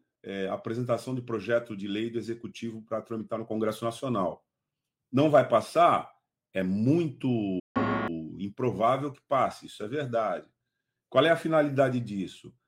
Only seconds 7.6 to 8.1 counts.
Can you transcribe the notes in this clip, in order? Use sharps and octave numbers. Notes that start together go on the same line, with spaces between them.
B1 A2 G#3 C#4 F4 C#6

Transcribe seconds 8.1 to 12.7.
improvável que passe, isso é verdade. Qual é a finalidade disso?